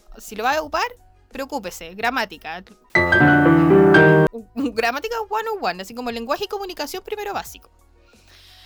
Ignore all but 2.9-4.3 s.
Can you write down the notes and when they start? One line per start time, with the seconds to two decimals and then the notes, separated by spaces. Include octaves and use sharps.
2.95 F2 B6
3.12 G6
3.20 D3
3.28 F#6
3.45 E3
3.70 G3
3.94 D#3 G6